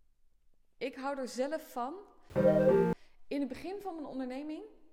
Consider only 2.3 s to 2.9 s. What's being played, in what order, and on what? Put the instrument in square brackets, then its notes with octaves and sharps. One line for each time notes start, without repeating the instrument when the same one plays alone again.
[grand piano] D#3 G3 [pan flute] C5
[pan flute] D#5
C5
[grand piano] F3 A#3 [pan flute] G4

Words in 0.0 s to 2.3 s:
Ik hou er zelf van.